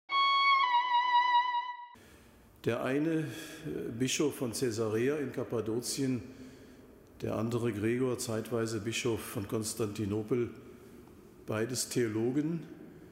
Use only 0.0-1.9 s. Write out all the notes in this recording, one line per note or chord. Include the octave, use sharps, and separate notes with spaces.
C#6
B5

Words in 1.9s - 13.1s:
Der eine Bischof von Caesarea in Kappadokien der andere Gregor, zeitweise Bischof von Konstantinopel, beides Theologen,